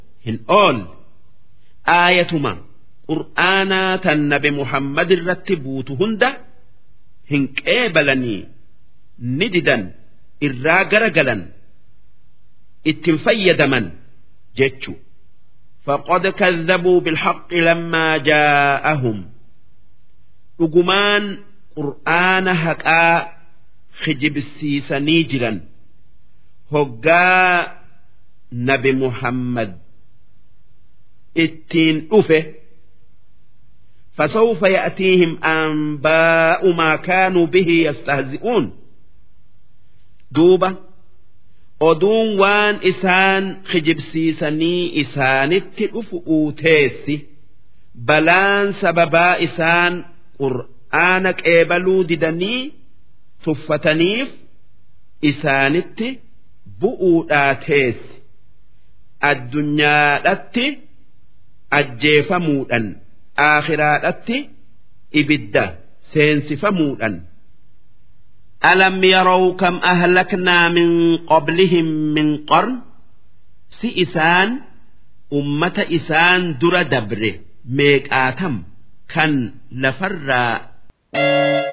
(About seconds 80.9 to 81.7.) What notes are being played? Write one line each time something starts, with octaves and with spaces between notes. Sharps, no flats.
D3 C#5 E5 F5